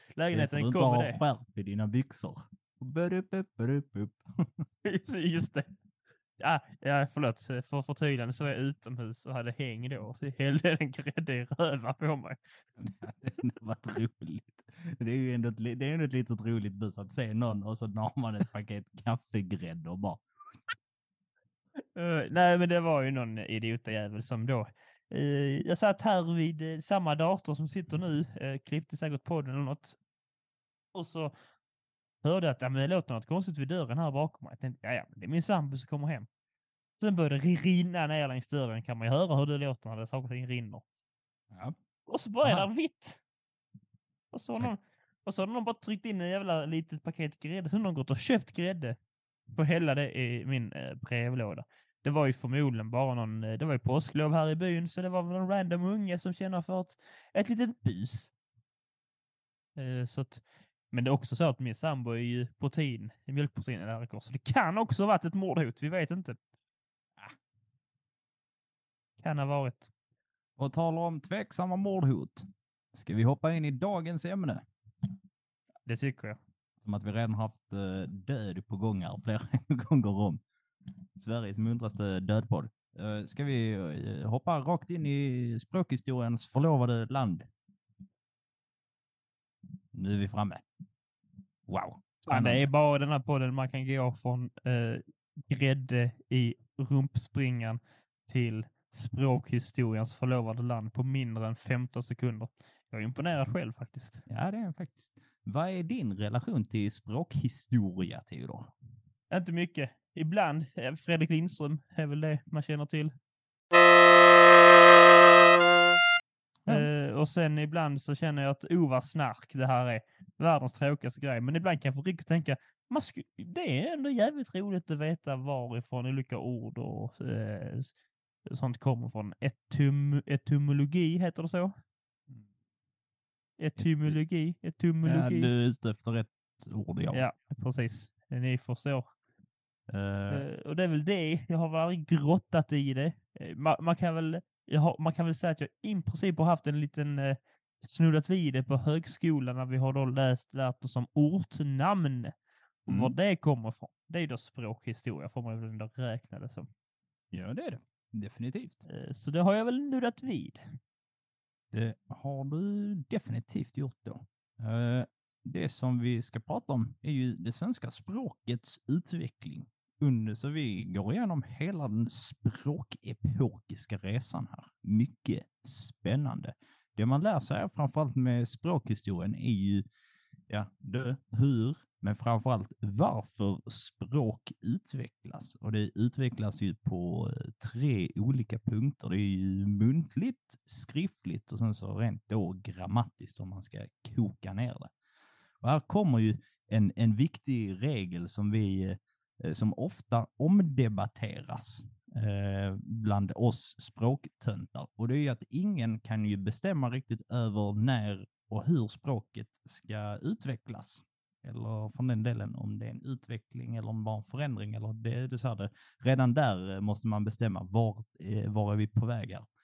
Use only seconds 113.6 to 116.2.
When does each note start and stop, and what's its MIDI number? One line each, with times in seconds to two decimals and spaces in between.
113.73 115.91 53
113.73 115.55 75
113.73 115.55 76
115.59 116.16 77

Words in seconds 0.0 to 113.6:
lägenheten kom med det. Du inte ha skärp i dina byxor. Just det. Ja, ja förlåt för förtydligande så var jag utomhus och hade häng då. Så hällde en grädde i röva på mig. det var roligt. Det är ju ändå ett, det är ändå ett litet roligt bus att se någon och så har man ett paket kaffegrädde och bara... Uh, nej, men det var ju någon idiotajävel som då... Uh, jag satt här vid uh, samma dator som sitter nu, klippte säkert podden eller något. Och så hörde att ja, men det låter något konstigt vid dörren här bakom mig. Jag tänkte, ja, ja, det är min sambo som kommer hem. Sen började det rinna ner längs dörren. Kan man ju höra hur det låter när det saker och ting rinner. Ja. Och så började det vitt. Och så, någon, och så har någon bara tryckt in en jävla litet paket grädde. Så har någon gått och köpt grädde. På hela det i min eh, brevlåda. Det var ju förmodligen bara någon, eh, det var ju påsklov här i byn, så det var någon random unge som känner för ett, ett litet bus. Eh, så att men det är också så att min sambo är ju protein, mjölkproteinallergiker, så det kan också ha varit ett mordhot. Vi vet inte. Ah. Kan ha varit. Och talar om tveksamma mordhot. Ska vi hoppa in i dagens ämne? Det tycker jag. Som att vi redan haft uh, död på gångar flera gånger om. Sveriges muntraste dödpodd. Uh, ska vi uh, hoppa rakt in i språkhistoriens förlovade land? Nu är vi framme. Wow. Ja, det är bara den här podden man kan gå från eh, grädde i rumpspringan till språkhistoriens förlovade land på mindre än 15 sekunder. Jag är imponerad själv faktiskt. Ja, det är faktiskt. Vad är din relation till språkhistoria, Theodor? Inte mycket. Ibland, eh, Fredrik Lindström är väl det man känner till.